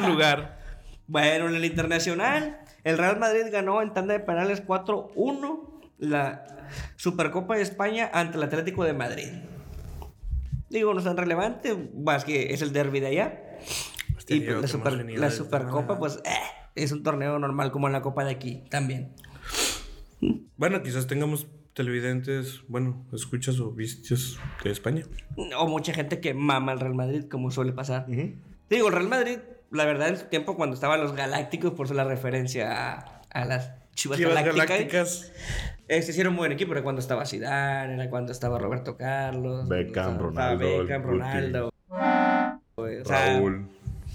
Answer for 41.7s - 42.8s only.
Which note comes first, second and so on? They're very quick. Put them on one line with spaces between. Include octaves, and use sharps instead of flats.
F#3 G#3 C4 D4 B3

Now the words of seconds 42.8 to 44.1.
güey. O sea, Raúl.